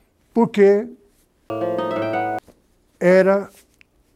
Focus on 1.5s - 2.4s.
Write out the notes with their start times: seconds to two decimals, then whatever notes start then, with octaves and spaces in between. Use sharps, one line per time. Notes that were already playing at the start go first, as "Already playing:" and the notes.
Already playing: A2 A#3
1.61 F3
1.78 D#4 D#5
1.91 E5
1.96 A2
2.02 G5
2.13 B3 F#5